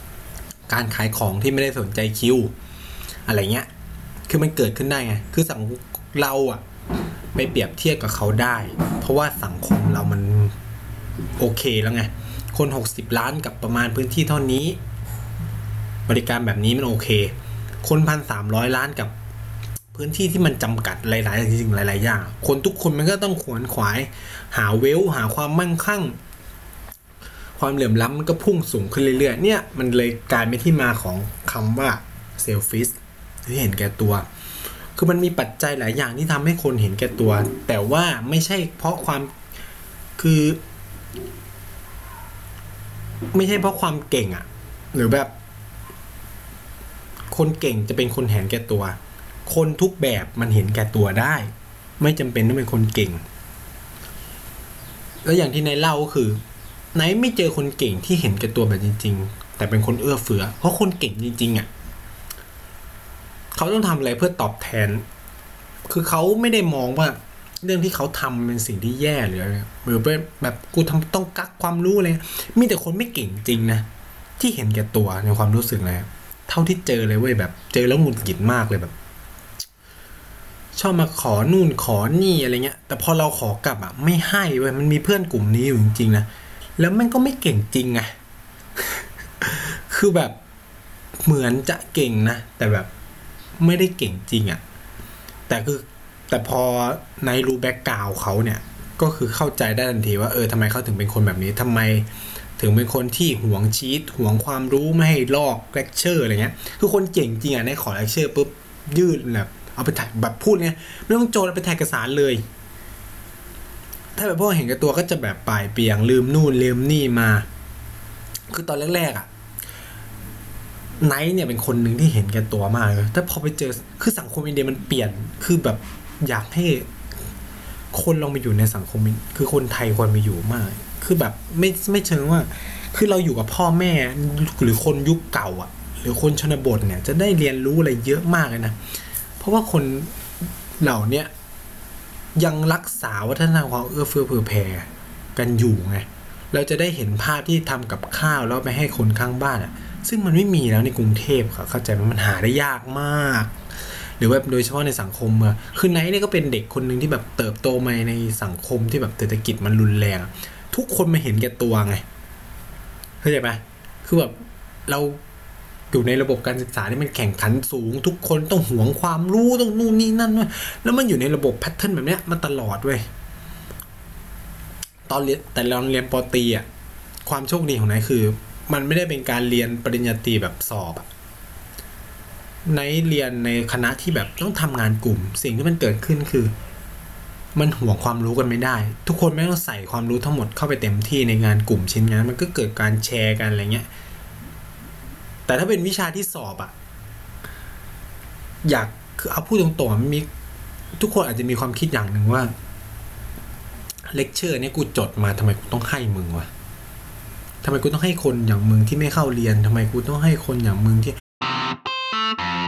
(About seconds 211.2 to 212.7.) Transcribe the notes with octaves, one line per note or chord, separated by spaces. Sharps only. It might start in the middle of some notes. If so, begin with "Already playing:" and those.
E2 C3
C5
A3
F2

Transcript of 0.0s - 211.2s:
การขายของที่ไม่ได้สนใจคิวอะไรเงี้ยคือมันเกิดขึ้นได้ไง คือสังเราอะไปเปรียบเทียบกับเขาได้เพราะว่าสังคมเรามันโอเคแล้วไง คน 60 ล้านกับประมาณพื้นที่เท่านี้ บริการแบบนี้มันโอเคคนพันสามร้อยล้านกับพื้นที่ที่มันจำกัดหลายๆสิ่งหลาย ๆ อย่าง คนทุกคนมันก็ต้องขวนขวายหาเวลหาความมั่งคั่งความเหลื่อมล้ำมันก็พุ่งสูงขึ้นเรื่อย ๆ เนี่ยมันเลยกลายเป็นที่มาของคำว่าเซลฟิสที่เห็นแก่ตัวคือมันมีปัจจัยหลายอย่างที่ทำให้คนเห็นแก่ตัวแต่ว่าไม่ใช่เพราะความคือไม่ใช่เพราะความเก่งอะหรือแบบคนเก่งจะเป็นคนเห็นแก่ตัวคนทุกแบบมันเห็นแก่ตัวได้ไม่จำเป็นต้องเป็นคนเก่งแล้วอย่างที่นายเล่าก็คือไหนไม่เจอคนเก่งที่เห็นแก่ตัวแบบจริง ๆ แต่เป็นคนเอื้อเฟื้อเพราะคนเก่งจริงๆอะเขาต้องทำอะไรเพื่อตอบแทนคือเขาไม่ได้มองว่าเรื่องที่เขาทำเป็นสิ่งที่แย่หรืออะไรหรือเป็นแบบกูทำต้องกักความรู้เลยมีแต่คนไม่เก่งจริงนะที่เห็นแก่ตัวในความรู้สึกเลยเท่าที่เจอเลยเว้ยแบบ เจอแล้วหงุดหงิดมากเลยแบบชอบมาขอนู่นขอนี่อะไรเงี้ย แต่พอเราขอกลับอะไม่ให้เว้ยมันมีเพื่อนกลุ่มนี้อยู่จริงๆนะแล้วมันก็ไม่เก่งจริงไงคือแบบเหมือนจะเก่งนะแต่แบบไม่ได้เก่งจริงอะ่ะแต่คือแต่พอ ไนท์รู้ background เขาเนี่ย ก็คือเข้าใจได้ทันทีว่าเออทำไมเขาถึงเป็นคนแบบนี้ทำไมถึงเป็นคนที่หวงชีตหวงความรู้ไม่ให้ลอกเลคเชอร์อะไรเงี้ยคือคนเก่งจริงอะไนท์ขอเลคเชอร์ปุ๊บยื่นแบบเอาไปถ่ายแบบพูดเนี่ยไม่ต้องโจนเอาไปถ่ายเอกสารเลยถ้าแบบพวกเห็นกับตัวก็จะแบบปลายเปียงลืมนู่นลืมนี่มาคือตอนแรกๆอะไนท์เนี่ยเป็นคนหนึ่งที่เห็นแก่ตัวมากเลยแต่พอไปเจอคือสังคมอินเดียมันเปลี่ยนคือแบบอยากให้คนลองไปอยู่ในสังคมคือคนไทยควรไปอยู่มากคือแบบไม่ไม่เชิงว่าคือเราอยู่กับพ่อแม่หรือคนยุคเก่าอะหรือคนชนบทเนี่ยจะได้เรียนรู้อะไรเยอะมากเลยนะราะว่าคนเหล่าเนี้ยยังรักษาวัฒนธรรมความเอื้อเฟื้อเผื่อแผ่กันอยู่ไงเราจะได้เห็นภาพที่ทำกับข้าวแล้วไปให้คนข้างบ้านอะซึ่งมันไม่มีแล้วในกรุงเทพค่ะเข้าใจไหมมันหาได้ยากมากหรือว่าโดยเฉพาะในสังคมเมือคือไนท์เนี่ยก็เป็นเด็กคนหนึ่งที่แบบเติบโตมาในสังคมที่แบบเศรษฐกิจมันรุนแรงทุกคนมาเห็นแก่ตัวไงเข้าใจไหมคือแบบเราอยู่ในระบบการศึกษาที่มันแข่งขันสูง ทุกคนต้องหวงความรู้ต้องนู่นนี่นั่นด้ยแล้วมันอยู่ในระบบแพทเทิร์นแบบเนี้ยมาตลอดเว้ยตอนเรียนแต่เราเรียนปอตีอะความโชคดีของนายคือมันไม่ได้เป็นการเรียนปริญญาตรีแบบสอบอะในเรียนในคณะที่แบบต้องทำงานกลุ่ม สิ่งที่มันเกิดขึ้นคือมันห่วงความรู้กันไม่ได้ทุกคนไม่ต้องใส่ความรู้ทั้งหมดเข้าไปเต็มที่ในงานกลุ่มชิ้นงานมันก็เกิดการแชร์กันอะไรเงี้ยแต่ถ้าเป็นวิชาที่สอบอะอยากคือเอาพูดตรงๆมันมีทุกคนอาจจะมีความคิดอย่างหนึ่งว่าเลคเชอร์เนี่ยกูจดมาทำไมกูต้องให้มึงวะทำไมกูต้องให้คนอย่างมึงที่ไม่เข้าเรียนทำไมกูต้องให้คนอย่างมึงที่